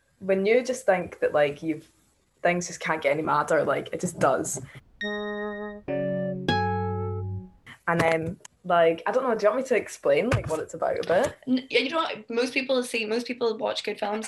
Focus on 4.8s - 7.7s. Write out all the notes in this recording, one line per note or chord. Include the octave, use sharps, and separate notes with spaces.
G#3 A#6
C#3 F#3 D5
G2 F#3 A4 G#5